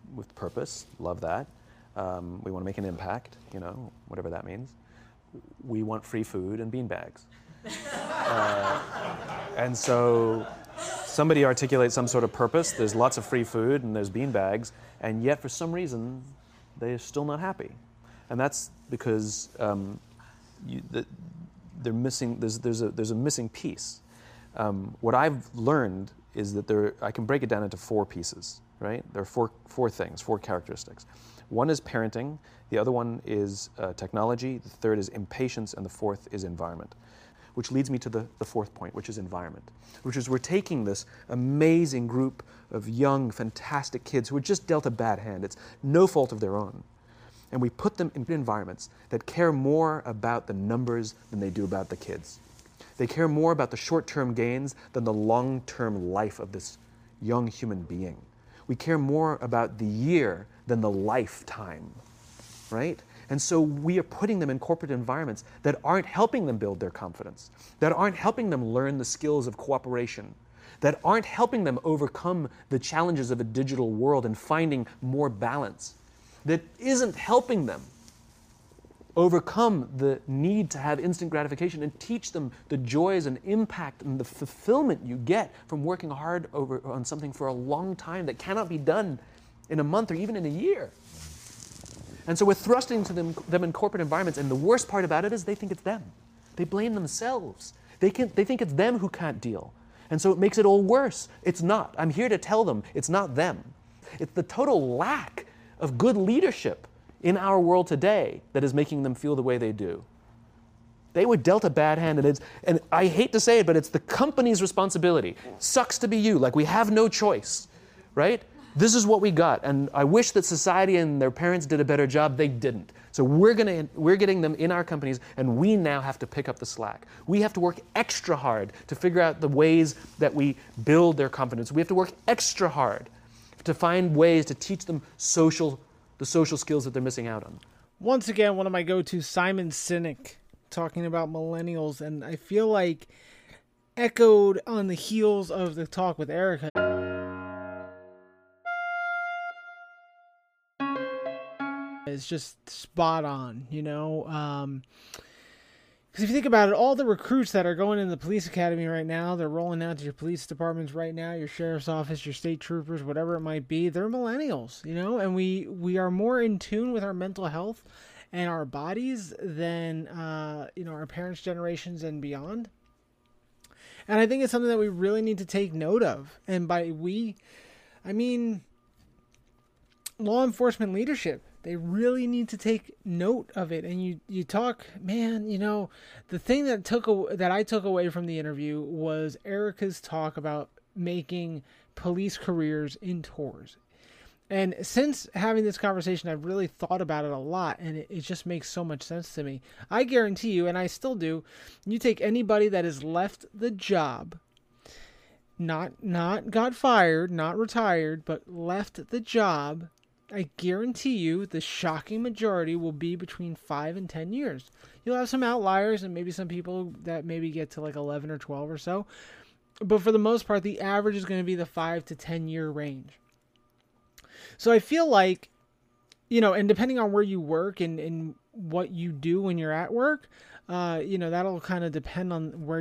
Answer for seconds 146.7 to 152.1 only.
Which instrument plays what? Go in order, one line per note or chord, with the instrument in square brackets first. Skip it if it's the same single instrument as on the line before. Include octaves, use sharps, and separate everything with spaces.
[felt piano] F#2 D#5 F6
[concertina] F5
[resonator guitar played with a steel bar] C#4
C5
E5
C#4